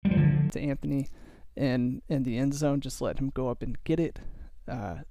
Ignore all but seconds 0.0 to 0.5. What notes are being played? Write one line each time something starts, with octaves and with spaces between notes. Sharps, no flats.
G3
F3
D3